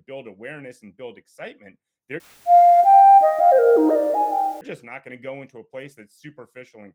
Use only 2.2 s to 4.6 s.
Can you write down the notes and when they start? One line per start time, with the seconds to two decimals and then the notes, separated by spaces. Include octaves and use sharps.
2.47 F5
2.85 G5
3.22 D#5
3.40 F5
3.52 C5
3.58 A#4
3.77 D#4
3.90 D#5
3.96 D5
4.14 G#5
4.32 G5